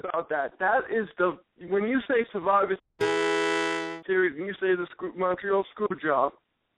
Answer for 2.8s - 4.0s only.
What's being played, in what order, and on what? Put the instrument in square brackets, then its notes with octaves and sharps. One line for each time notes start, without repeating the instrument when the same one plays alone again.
[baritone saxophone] E3 [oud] G#4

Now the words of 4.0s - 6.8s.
Series and you say the screw, Montreal Screw Job,